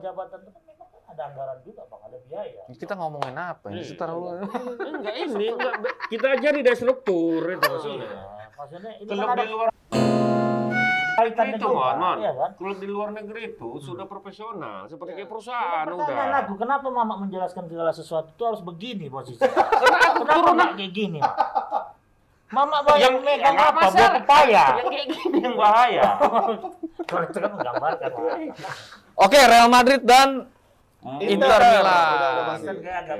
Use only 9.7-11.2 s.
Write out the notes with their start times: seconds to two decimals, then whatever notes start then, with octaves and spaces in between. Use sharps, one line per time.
9.93 A2 C3 G#3 B3 F4
10.73 F#5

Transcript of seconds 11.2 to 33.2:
negeri itu, Mon. Iya kan? Klub di luar negeri itu sudah profesional, seperti kayak Cuma perusahaan pertanyaan udah. aku, kenapa Mama menjelaskan segala sesuatu itu harus begini posisinya? kenapa nggak kayak gini, Mak? Mama banyak Yang- megang yang apa? Buah pepaya. Yang kayak gini yang bahaya. Kalau itu kan menggambarkan. Oke, Real Madrid dan Inter Milan. Kan agak